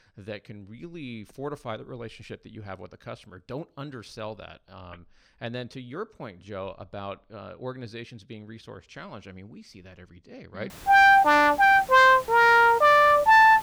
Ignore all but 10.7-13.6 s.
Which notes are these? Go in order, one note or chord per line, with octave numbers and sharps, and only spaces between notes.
G5
D4
G5
C5
A#4
D5
A5